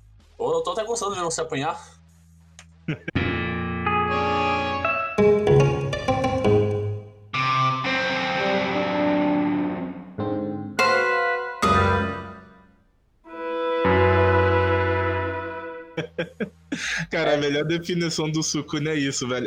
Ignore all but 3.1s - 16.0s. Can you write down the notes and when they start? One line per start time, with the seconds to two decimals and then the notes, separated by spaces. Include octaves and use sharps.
3.15 F2 A#2
3.86 G#4
4.10 D4 C#5 G#5
4.85 E5
5.18 G#3
5.47 C#2
5.60 C#4
5.93 D5
6.08 C4
6.24 C4
6.45 G#2
7.34 C3
7.84 F#2 C4
8.39 G3
8.73 D4
10.18 G#2 D3 C4
10.79 F#4 B4 C5 F5
11.62 C#2 F#2 B4 D5 E5 F5 D#6
11.74 G3
13.30 E4 B4
13.84 F#2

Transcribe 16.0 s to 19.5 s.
Cara, é. a melhor definição do Sukuna é isso, velho.